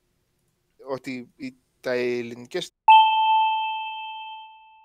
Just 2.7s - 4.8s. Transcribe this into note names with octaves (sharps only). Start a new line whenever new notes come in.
A5 E7 G7